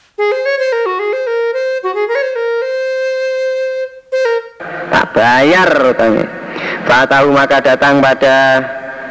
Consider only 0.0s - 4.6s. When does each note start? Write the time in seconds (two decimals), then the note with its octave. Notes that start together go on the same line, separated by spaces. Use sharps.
0.18 G#4
0.32 C5
0.46 C#5
0.59 C5
0.72 A#4
0.86 F#4
0.99 G#4
1.13 C5
1.27 A#4
1.54 C5
1.83 F#4
1.95 G#4
2.08 A#4
2.15 C#5
2.22 C5
2.36 A#4
2.62 C5
4.12 C5
4.25 A#4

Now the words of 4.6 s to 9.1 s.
Tak bayar kami tahu maka datang pada